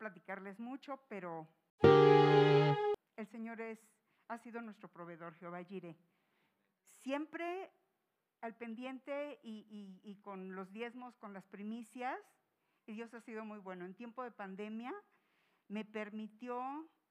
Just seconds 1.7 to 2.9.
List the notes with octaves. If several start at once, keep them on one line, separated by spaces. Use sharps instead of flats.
D3 G4 G#4 A#4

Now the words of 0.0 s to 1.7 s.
platicarles mucho, pero